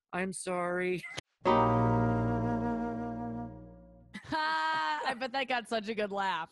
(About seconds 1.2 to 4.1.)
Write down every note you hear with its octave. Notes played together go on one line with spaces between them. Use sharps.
A#1 F#3 A#3 D#4 G4 C#5 B5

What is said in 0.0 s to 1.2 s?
i'm sorry.